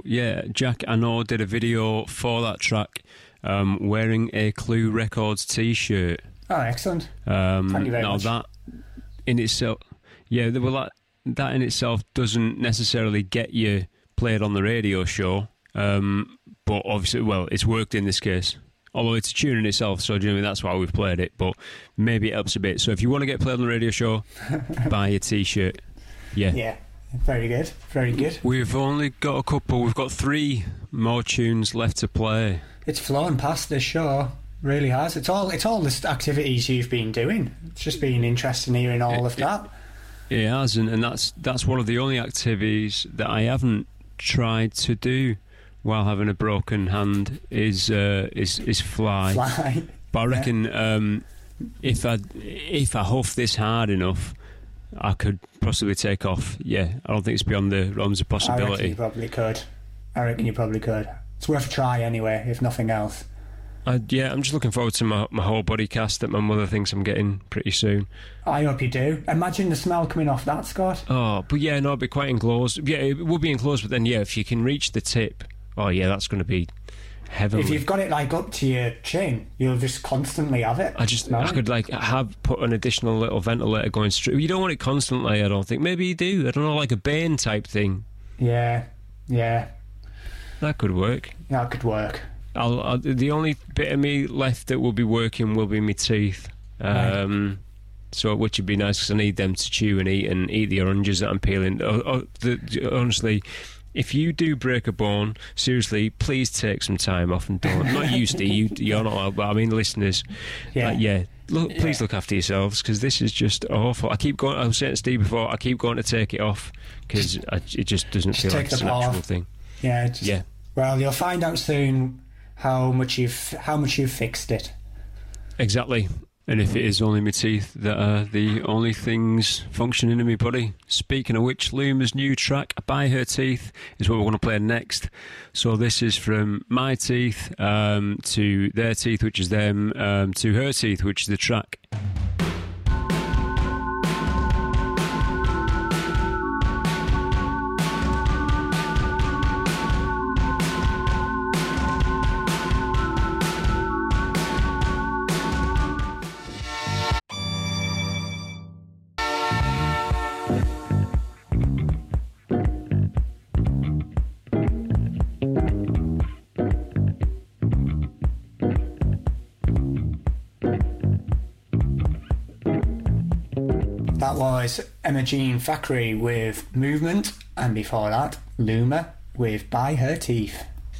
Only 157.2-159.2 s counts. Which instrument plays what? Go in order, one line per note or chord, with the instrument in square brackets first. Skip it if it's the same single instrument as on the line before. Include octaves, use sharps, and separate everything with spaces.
[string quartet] E2 G2 D6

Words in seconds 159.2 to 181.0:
Was Emma Jean Thackray with Movement, and before that, Luma with By Her Teeth.